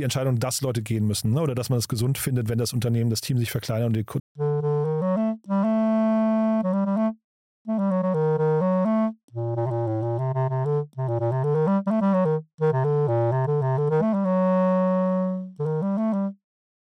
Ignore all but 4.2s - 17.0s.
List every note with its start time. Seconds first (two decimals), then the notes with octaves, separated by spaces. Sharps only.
4.38 D3
4.62 D3
4.85 D#3
5.01 F#3
5.17 A3
5.48 G3
5.64 A3
6.64 F#3
6.73 G3
6.85 G3
6.97 A3
7.68 A3
7.79 G3
7.91 F#3
8.03 F#3
8.14 D#3
8.38 D#3
8.61 F#3
8.85 A3
9.32 A#2
9.56 A#2
9.66 C3
9.71 A#2
9.87 A2
10.02 A#2
10.18 C3
10.34 C3
10.49 C3
10.65 D3
10.97 C3
11.08 A#2
11.20 A#2
11.32 C3
11.43 D3
11.55 D#3
11.67 G3
11.87 G3
11.91 A3
12.01 G3
12.14 F#3
12.25 D#3
12.61 D#3
12.73 C3
12.84 D3
13.08 A#2
13.32 C3
13.47 D3
13.62 C3
13.78 D3
13.90 D#3
14.02 A3
14.14 G3
14.25 F#3
15.59 D3
15.66 D#3
15.82 G3
15.97 A3
16.13 G3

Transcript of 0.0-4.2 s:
Entscheidung, dass Leute gehen müssen, ne? oder dass man es gesund findet, wenn das Unternehmen, das Team sich verkleinert und die,